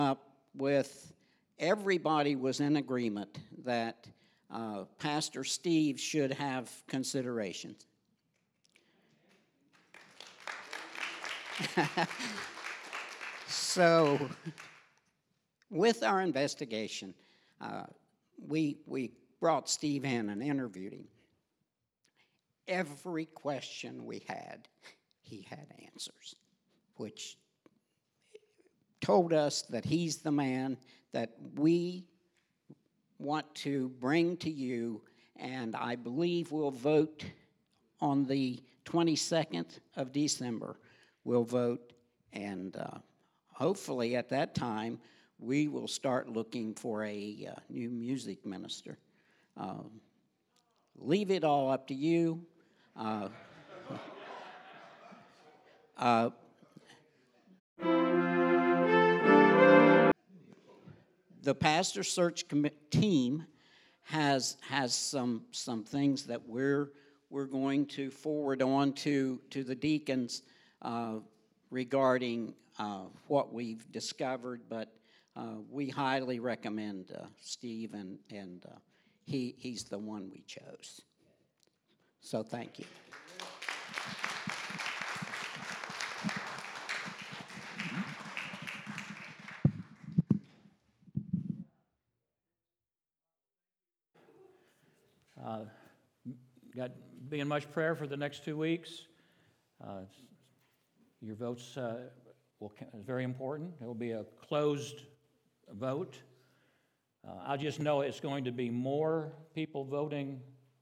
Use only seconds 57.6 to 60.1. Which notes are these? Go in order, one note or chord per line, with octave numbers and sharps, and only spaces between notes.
F3 C4 E4
F4
A4
E3 G3 A#3 D4 A4
C5